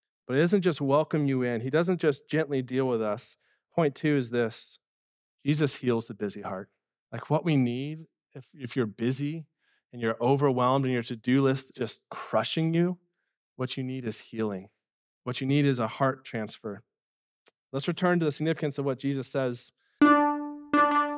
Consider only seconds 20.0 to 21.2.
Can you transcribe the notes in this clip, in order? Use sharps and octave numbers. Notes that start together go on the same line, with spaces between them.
D4
D4
D4